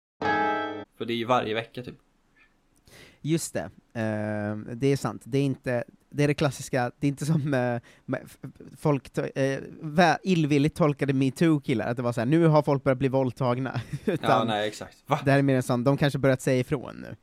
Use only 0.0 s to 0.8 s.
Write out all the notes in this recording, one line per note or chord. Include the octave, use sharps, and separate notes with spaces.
G#2 D4 D#4 G#4 A4 E5 G5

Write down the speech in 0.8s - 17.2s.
För det är ju varje vecka typ. Just det, eh, det är sant. Det är inte, det är det klassiska, det är inte som eh, f- folk to- eh, vä- illvilligt tolkade metoo-killar, att det var så här, nu har folk börjat bli våldtagna. Utan Ja, nej exakt. Va? Det här är mer en sån, de kanske börjat säga ifrån nu.